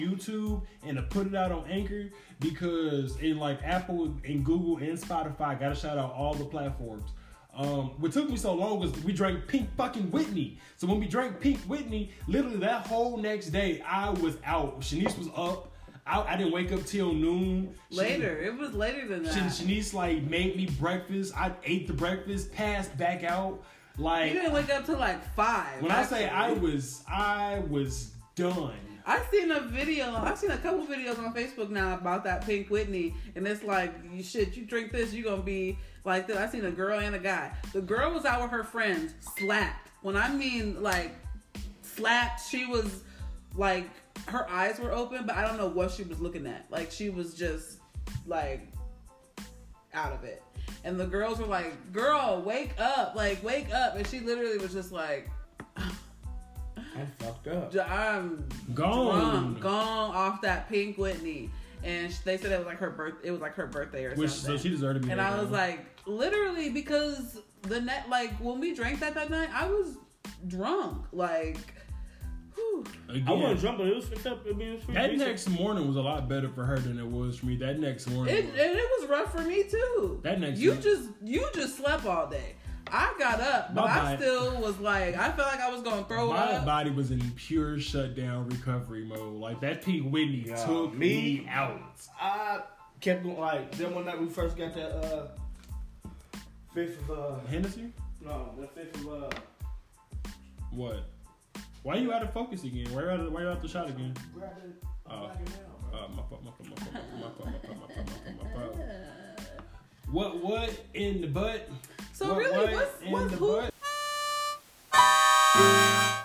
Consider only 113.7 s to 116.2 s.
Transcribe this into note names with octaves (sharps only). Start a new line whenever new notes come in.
D5
C#5 D#5 G5 B5 A6
A2 G3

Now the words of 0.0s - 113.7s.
YouTube and to put it out on Anchor because in like Apple and Google and Spotify, gotta shout out all the platforms. Um, what took me so long was we drank Pink fucking Whitney. So when we drank Pink Whitney, literally that whole next day, I was out. Shanise was up. I, I didn't wake up till noon. She- later, it was later than that. Shan- Shanise like made me breakfast. I ate the breakfast, passed back out. Like you didn't wake up till like five. when I say I was, I was done. I've seen a video. I've seen a couple videos on Facebook now about that Pink Whitney, and it's like, you shit, you drink this, you gonna be like this. I seen a girl and a guy. The girl was out with her friends, slapped. When I mean like slapped, she was like her eyes were open, but I don't know what she was looking at. Like she was just like out of it. And the girls were like, "Girl, wake up! Like wake up!" And she literally was just like. I'm fucked up. I'm Gone. drunk, gone off that pink Whitney. And sh- they said it was like her birth. It was like her birthday or Which so something. she deserved to be. and I was like, literally, because the net, like when we drank that that night, I was drunk. Like, whew. Again, I wasn't drunk, but it was picked up. I mean, it was that decent. next morning was a lot better for her than it was for me. That next morning, It, and it was rough for me too. That next you week- just you just slept all day. I got up, but My I body- still was like, I felt like I was gonna throw my up. My body was in pure shutdown recovery mode. Like that Pink Whitney Yeah, took me- me out. I kept going like then one night we first got that uh fifth of uh Hennessy, no the fifth of uh what? Why you out of focus again? Why you out of, why you out the shot again? Grab it. Uh, uh, my fault, my fault, my fault, my fault, my fault, my fault. What what in the butt? So what, really, what's what's who, butt?